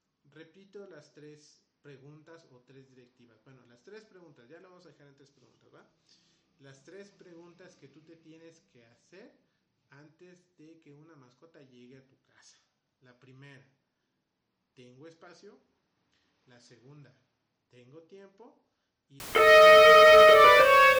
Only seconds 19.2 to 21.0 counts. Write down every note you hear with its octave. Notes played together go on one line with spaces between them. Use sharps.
A4 D#5
A4 D5
B4
C5 C#5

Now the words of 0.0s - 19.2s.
repito las tres preguntas o tres directivas. Bueno, las tres preguntas, ya lo vamos a dejar en tres preguntas, ¿va? Las tres preguntas que tú te tienes que hacer antes de que una mascota llegue a tu casa. La primera, ¿tengo espacio? La segunda, ¿tengo tiempo? Y